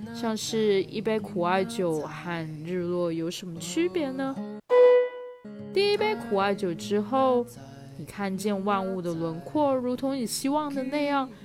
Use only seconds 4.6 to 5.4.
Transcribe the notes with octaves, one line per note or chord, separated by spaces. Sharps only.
B4